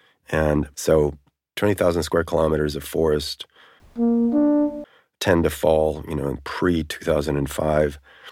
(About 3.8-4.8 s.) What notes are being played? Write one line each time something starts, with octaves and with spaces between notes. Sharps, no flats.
A#3
D4